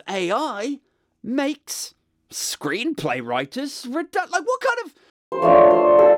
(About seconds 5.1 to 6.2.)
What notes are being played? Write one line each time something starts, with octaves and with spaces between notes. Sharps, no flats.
C5
F3 A3 D4 C#5
C5
A4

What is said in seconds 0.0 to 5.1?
AI makes screenplay writers redu- like what kind of